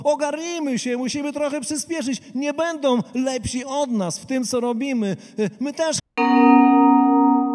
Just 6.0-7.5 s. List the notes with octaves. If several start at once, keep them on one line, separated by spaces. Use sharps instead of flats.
B3 C#4 A#4 F#5 A#5 D#6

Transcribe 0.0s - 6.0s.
ogarnijmy się, musimy trochę przyspieszyć. Nie będą lepsi od nas w tym, co robimy. My też